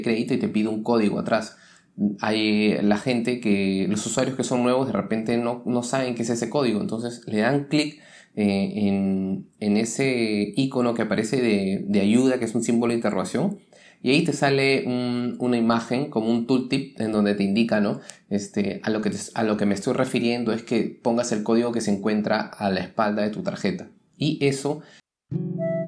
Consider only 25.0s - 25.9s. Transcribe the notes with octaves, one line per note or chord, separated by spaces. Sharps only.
C#3 E3 F#3
E5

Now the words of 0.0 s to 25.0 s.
crédito y te pide un código atrás. Hay la gente que, los usuarios que son nuevos de repente no, no saben qué es ese código, entonces le dan clic eh, en, en, ese icono que aparece de, de ayuda, que es un símbolo de interrogación, Y ahí te sale una imagen como un tooltip en donde te indica, ¿no? Este, a, lo que a lo que me estoy refiriendo es que pongas el código que se encuentra a la espalda de tu tarjeta. Y eso